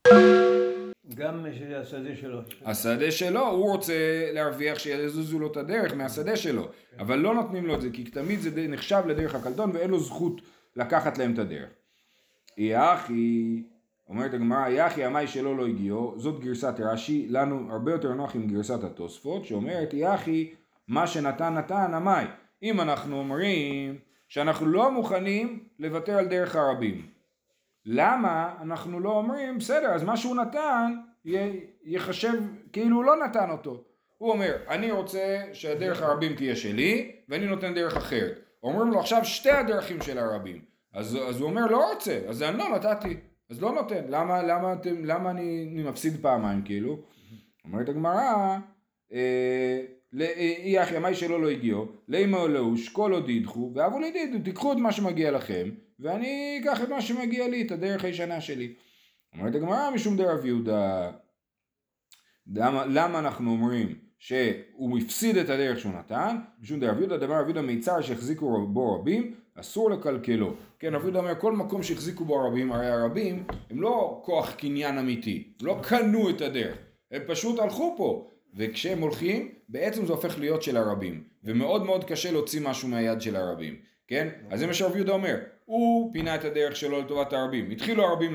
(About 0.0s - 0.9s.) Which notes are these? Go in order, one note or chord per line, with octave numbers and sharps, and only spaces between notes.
B4
G#3
F#4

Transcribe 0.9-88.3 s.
גם השדה שלו. השדה שלו, הוא רוצה להרוויח שיזוזו לו את הדרך מהשדה שלו, כן. אבל לא נותנים לו את זה, כי תמיד זה נחשב לדרך הקלטון ואין לו זכות לקחת להם את הדרך. יחי, אומרת הגמרא, יחי המאי שלו לא הגיעו, זאת גרסת רש"י, לנו הרבה יותר נוח עם גרסת התוספות, שאומרת יחי, מה שנתן נתן המאי. אם אנחנו אומרים שאנחנו לא מוכנים לוותר על דרך הרבים, למה אנחנו לא אומרים, בסדר, אז מה שהוא נתן ייחשב כאילו הוא לא נתן אותו. הוא אומר, אני רוצה שהדרך הרבים תהיה שלי, ואני נותן דרך אחרת. אומרים לו עכשיו שתי הדרכים של הרבים. אז, אז הוא אומר, לא רוצה, אז אני לא נתתי, אז לא נותן. למה, למה, אתם, למה אני, אני מפסיד פעמיים כאילו? אומרת הגמרא, אה, אי אחי המאי שלו לא הגיעו, לימה לאו, שקול עוד ידחו, ואבו לדידו, תיקחו את מה שמגיע לכם, ואני אקח את מה שמגיע לי, את הדרך הישנה שלי. אומרת הגמרא משום דרב יהודה, למה אנחנו אומרים שהוא הפסיד את הדרך שהוא נתן? משום דרב יהודה, דבר רב יהודה מיצר שהחזיקו בו רבים, אסור לקלקלו. כן, רב יהודה אומר, כל מקום שהחזיקו בו רבים, הרי הרבים הם לא כוח קניין אמיתי, לא קנו את הדרך, הם פשוט הלכו פה. וכשהם הולכים, בעצם זה הופך להיות של הרבים, ומאוד מאוד קשה להוציא משהו מהיד של הרבים, כן? אז זה מה שרב יהודה אומר, הוא פינה את הדרך שלו לטובת הרבים, התחילו הרבים